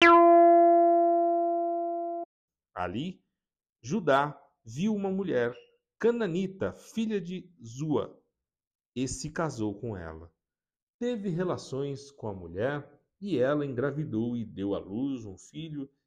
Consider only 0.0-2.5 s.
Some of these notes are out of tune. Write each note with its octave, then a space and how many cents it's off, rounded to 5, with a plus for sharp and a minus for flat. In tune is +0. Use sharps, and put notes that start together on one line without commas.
F4 -40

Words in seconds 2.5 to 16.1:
Ali, Judá viu uma mulher, cananita, filha de Zua, e se casou com ela teve relações com a mulher e ela engravidou e deu à luz um filho